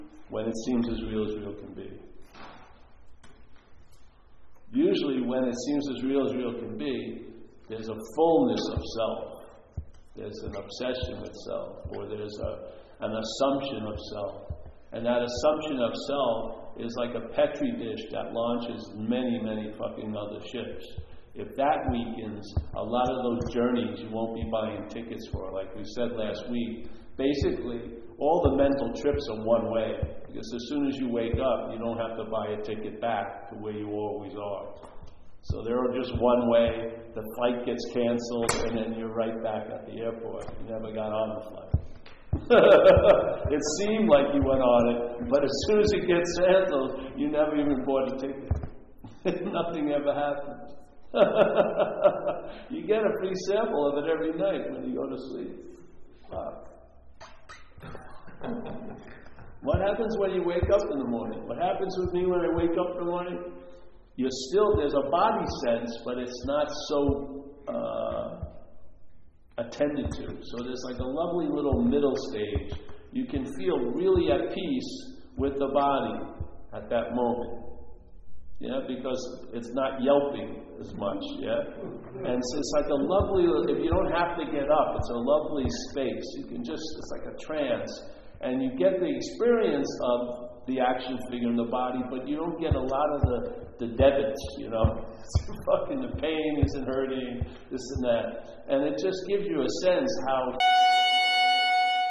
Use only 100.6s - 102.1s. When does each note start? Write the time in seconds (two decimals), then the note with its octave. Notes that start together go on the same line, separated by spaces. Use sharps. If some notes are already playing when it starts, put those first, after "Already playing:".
Already playing: F#5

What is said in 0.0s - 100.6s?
when it seems as real as real can be. Usually, when it seems as real as real can be, there's a fullness of self. There's an obsession with self, or there's a, an assumption of self. And that assumption of self is like a petri dish that launches many, many fucking other ships. If that weakens, a lot of those journeys you won't be buying tickets for, like we said last week. Basically, all the mental trips are one way, because as soon as you wake up, you don't have to buy a ticket back to where you always are. So they're just one way. The flight gets canceled, and then you're right back at the airport. You never got on the flight. it seemed like you went on it, but as soon as it gets canceled, you never even bought a ticket. Nothing ever happened. you get a free sample of it every night when you go to sleep. Wow. what happens when you wake up in the morning? What happens with me when I wake up in the morning? You're still, there's a body sense, but it's not so uh, attended to. So there's like a lovely little middle stage. You can feel really at peace with the body at that moment. Yeah, because it's not yelping as much, yeah? And so it's like a lovely, if you don't have to get up, it's a lovely space. You can just, it's like a trance. And you get the experience of the action figure in the body, but you don't get a lot of the, the debits, you know? fucking the pain isn't hurting, this and that. And it just gives you a sense how